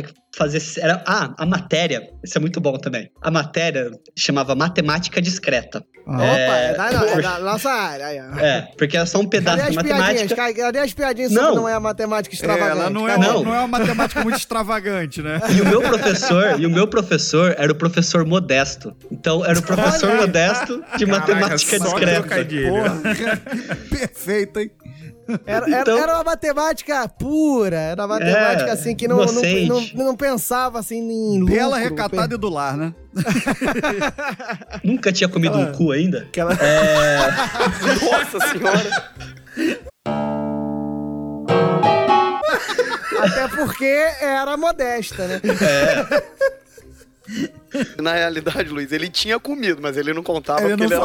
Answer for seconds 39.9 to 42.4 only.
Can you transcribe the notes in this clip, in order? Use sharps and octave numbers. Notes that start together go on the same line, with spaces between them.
D2
D#3 E3 F#3 C5
G4 D#5 E5 G5 G#5
C4 F#4 G#5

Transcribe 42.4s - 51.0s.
Até porque era modesta, né? Na realidade, Luiz, ele tinha comido, mas ele não contava Ele porque não ele era